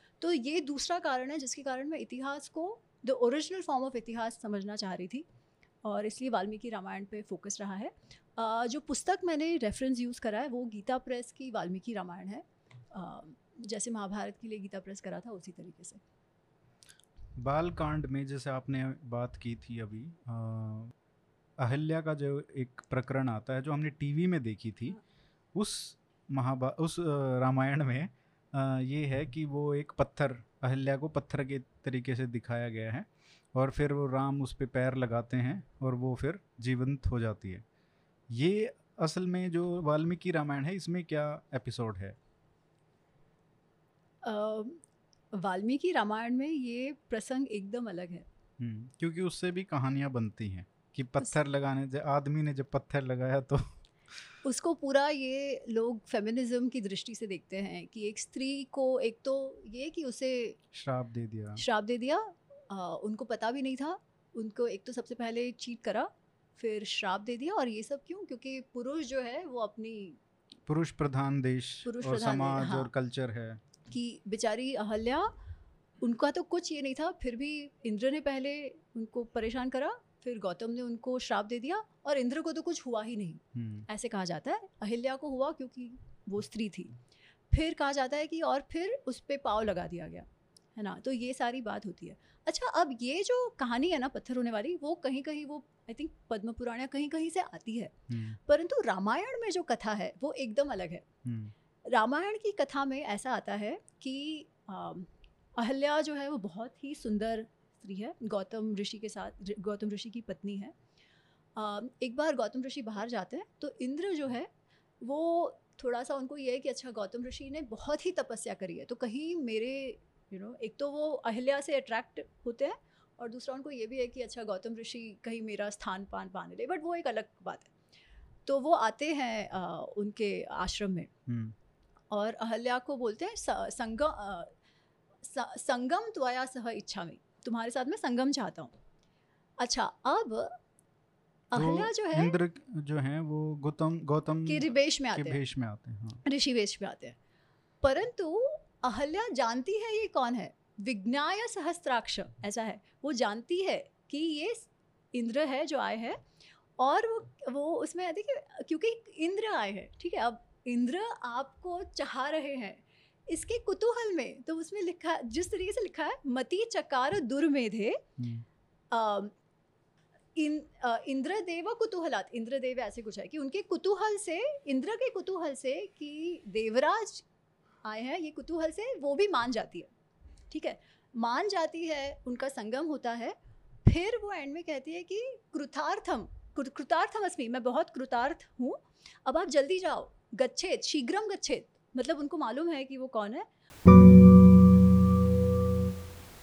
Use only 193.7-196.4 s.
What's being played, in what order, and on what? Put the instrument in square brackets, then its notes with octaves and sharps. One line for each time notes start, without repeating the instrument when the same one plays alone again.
[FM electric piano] F2 A#2 F#3 B4 D6